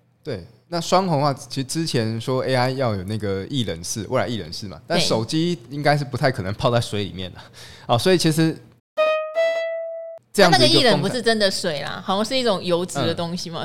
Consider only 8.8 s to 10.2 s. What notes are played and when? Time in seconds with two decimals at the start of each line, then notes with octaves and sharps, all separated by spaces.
8.98 D#5
9.36 E5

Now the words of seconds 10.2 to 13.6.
它那个液冷不是真的水啦，好像是一种油脂的东西嘛。